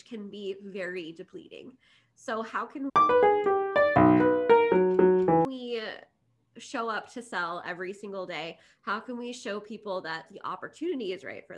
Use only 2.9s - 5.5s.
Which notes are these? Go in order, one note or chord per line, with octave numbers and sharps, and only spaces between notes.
D6
B4
G#4
G4
D5
B1
B4
A#4
F#3
F#3
E3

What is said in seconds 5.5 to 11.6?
we show up to sell every single day? How can we show people that the opportunity is right for